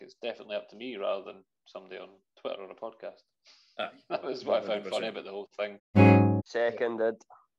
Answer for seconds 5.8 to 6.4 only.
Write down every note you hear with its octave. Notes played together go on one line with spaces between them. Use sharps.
G#2 F#3 C#4 G#4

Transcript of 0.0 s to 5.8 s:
it's definitely up to me rather than somebody on Twitter or a podcast. Aye. That was what I found funny about the whole thing.